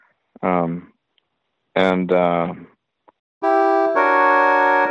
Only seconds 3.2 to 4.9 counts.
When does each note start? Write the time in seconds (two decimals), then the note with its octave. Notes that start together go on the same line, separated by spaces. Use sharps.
3.43 E4 G4
3.95 D4 F#4 A#4 C#5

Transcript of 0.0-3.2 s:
um, and uh,